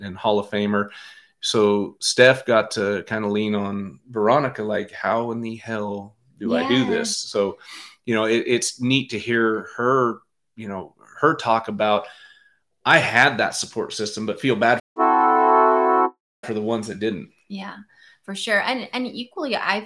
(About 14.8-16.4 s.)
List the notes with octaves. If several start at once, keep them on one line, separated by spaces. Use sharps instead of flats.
C4 E4 F#4 A4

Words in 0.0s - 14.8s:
and Hall of Famer. So Steph got to kind of lean on Veronica, like, how in the hell do yeah. I do this? So, you know, it, it's neat to hear her, you know, her talk about I had that support system, but feel bad